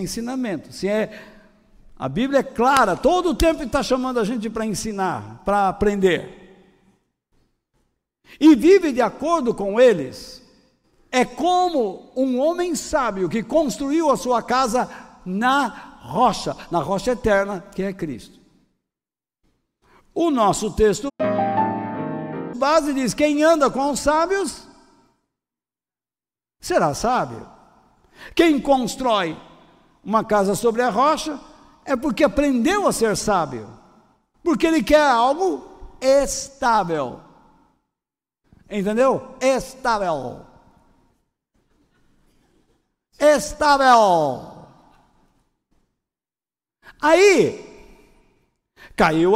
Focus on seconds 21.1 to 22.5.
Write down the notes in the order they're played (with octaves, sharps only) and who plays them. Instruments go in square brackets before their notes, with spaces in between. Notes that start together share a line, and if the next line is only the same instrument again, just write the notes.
[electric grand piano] A2 G3 C4 [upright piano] D#5
[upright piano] G5
[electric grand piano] A2 G3 D4 [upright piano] A5
[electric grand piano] D#3 A3 C4
F3 C4 D#4 G4 A#4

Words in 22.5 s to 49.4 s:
base diz: quem anda com os sábios será sábio. Quem constrói uma casa sobre a rocha é porque aprendeu a ser sábio, porque ele quer algo estável. Entendeu? Estável. Estável. Aí, caiu